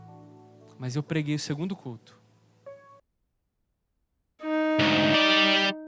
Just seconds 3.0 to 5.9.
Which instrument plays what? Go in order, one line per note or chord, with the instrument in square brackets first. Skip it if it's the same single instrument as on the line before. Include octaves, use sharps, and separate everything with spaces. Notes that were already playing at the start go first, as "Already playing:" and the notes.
[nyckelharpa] D#4
[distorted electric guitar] D2 G#2
G3 D5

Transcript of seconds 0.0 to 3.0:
Mas eu preguei o segundo culto.